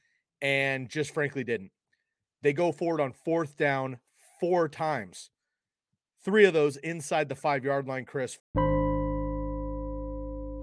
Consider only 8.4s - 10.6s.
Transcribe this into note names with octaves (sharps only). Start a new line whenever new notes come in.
G#1 D4 C5 B5